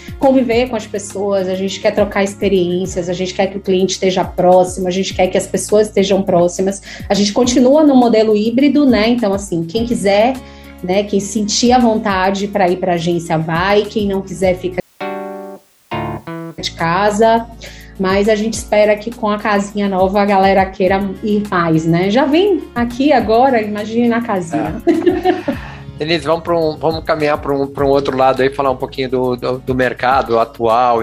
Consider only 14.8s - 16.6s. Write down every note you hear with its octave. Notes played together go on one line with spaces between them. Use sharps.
G3 D4 F#4
D2 A2 D#4 F4 A#5
E3